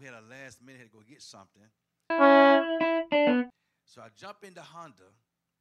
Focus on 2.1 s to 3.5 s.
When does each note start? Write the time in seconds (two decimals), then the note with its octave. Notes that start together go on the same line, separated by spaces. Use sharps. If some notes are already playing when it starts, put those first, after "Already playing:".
Already playing: E4
2.20 C#4
2.81 E4
3.12 D4
3.27 B3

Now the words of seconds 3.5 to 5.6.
so I jump into Honda,